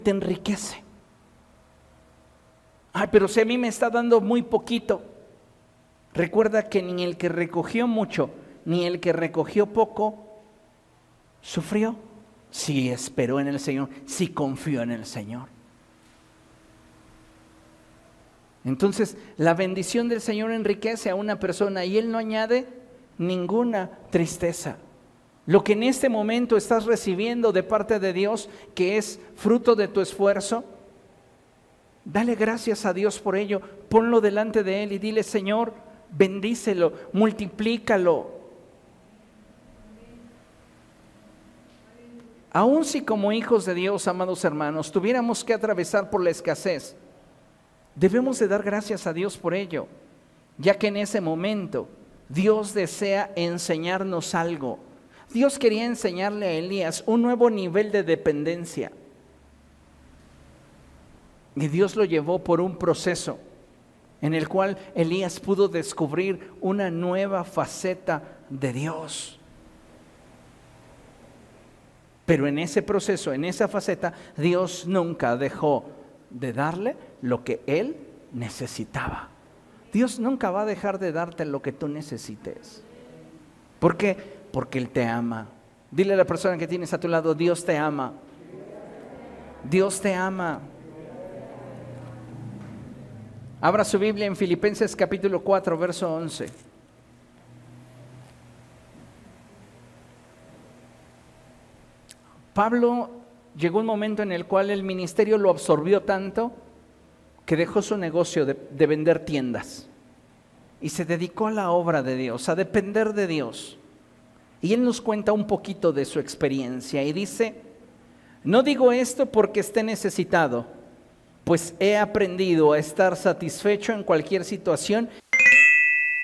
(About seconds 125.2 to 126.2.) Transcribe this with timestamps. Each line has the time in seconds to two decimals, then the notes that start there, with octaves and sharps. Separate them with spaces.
125.33 C7
125.39 D#7
125.46 B6
125.52 E7